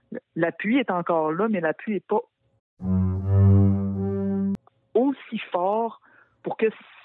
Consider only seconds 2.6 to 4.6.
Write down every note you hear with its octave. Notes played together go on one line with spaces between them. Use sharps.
F#2
G2
G3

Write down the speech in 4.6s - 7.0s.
aussi fort pour que